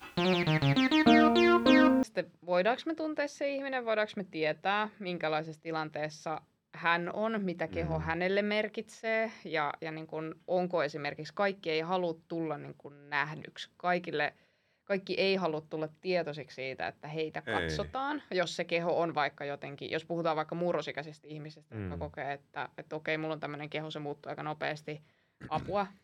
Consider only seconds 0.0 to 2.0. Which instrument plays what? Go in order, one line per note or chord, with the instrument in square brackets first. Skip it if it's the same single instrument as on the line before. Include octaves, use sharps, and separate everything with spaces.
[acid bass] F3
F#3
F3
D#3
C#3
C4
D#4
[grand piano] A#3 [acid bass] D#4
[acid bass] F4
[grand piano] C4 [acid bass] D#4